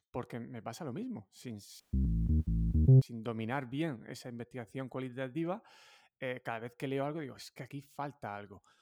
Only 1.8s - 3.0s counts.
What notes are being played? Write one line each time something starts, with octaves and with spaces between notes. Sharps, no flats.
C2
A1
D#2
A1
D#2
C3